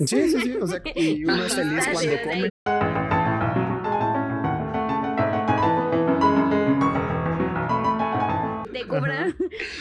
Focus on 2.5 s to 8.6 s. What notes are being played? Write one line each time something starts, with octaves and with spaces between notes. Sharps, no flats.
G#3 F#5
A1
A1
A1 A5
A2
B1
F#3
F#3
G#3 A5
G#5
A2 A5
C#4
A2
D#2 F#5
A3
A3 F#5
C#3 A5
A3 F#5
G#2 E5
A3 F#5
G#2 G#5
B5
E3 A5
B3
E3
F#2
G#3 B5
F#2
G#3
C#3
E1 C#6
E1
E1
E2
F#3
B1
A3 B5
A3 B5
A3 G#5
G#2 F#5
G#5
A1 A5
A3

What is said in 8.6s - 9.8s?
Te cobra.